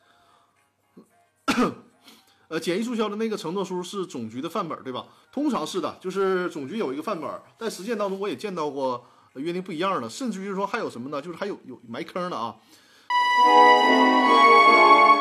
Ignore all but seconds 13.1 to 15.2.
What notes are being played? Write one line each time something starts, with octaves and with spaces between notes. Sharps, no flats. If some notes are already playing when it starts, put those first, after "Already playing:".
Already playing: B5
B3 D#4 G#4
A3 C4 D#4 F#4
A#3 D#4 G#4 C#6
A3 D4 F4 G#4